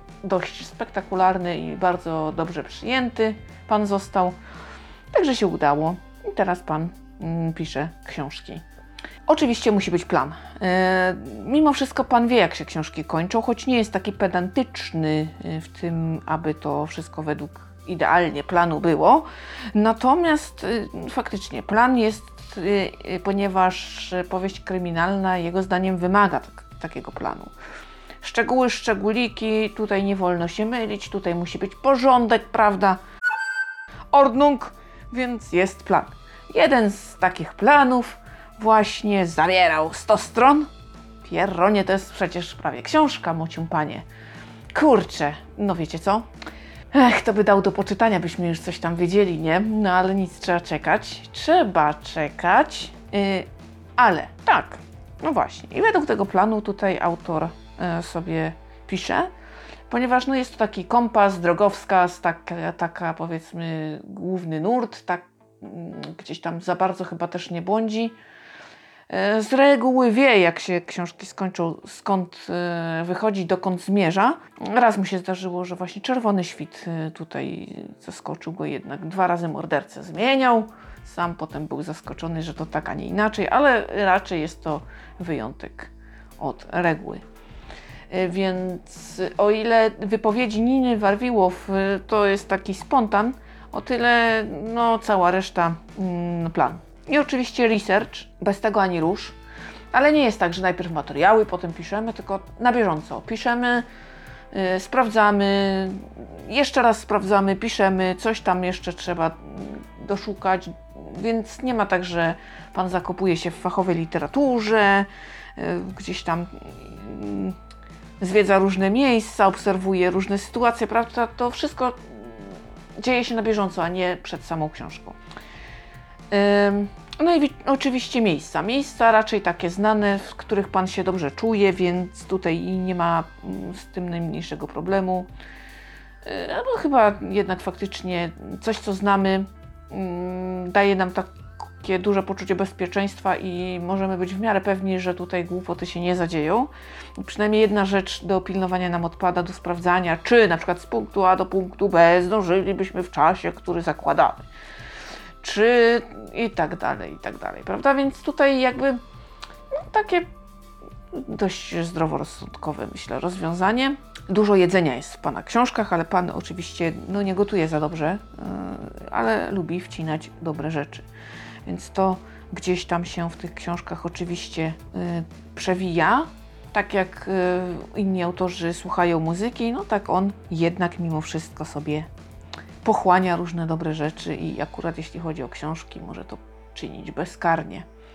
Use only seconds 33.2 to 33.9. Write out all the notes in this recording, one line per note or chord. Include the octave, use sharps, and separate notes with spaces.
F#6
A5
G6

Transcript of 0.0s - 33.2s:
dość spektakularny i bardzo dobrze przyjęty. Pan został. Także się udało. I teraz pan mm, pisze książki. Oczywiście musi być plan. E, mimo wszystko pan wie, jak się książki kończą, choć nie jest taki pedantyczny y, w tym, aby to wszystko według idealnie planu było. Natomiast y, faktycznie plan jest, ponieważ powieść kryminalna jego zdaniem wymaga tak, takiego planu. Szczegóły, szczególiki, tutaj nie wolno się mylić, tutaj musi być porządek, prawda?